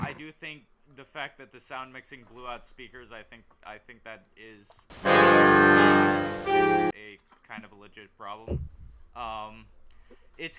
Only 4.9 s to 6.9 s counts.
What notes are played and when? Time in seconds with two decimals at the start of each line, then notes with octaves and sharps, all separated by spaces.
5.04 G2 D3 F3 G#3
5.75 G#3
6.46 G#2 F3 G4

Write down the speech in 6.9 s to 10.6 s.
a kind of a legit problem. Um, it's